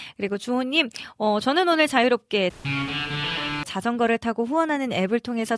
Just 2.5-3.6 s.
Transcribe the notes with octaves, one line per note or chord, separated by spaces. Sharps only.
C#3
D3
D3
E3
D3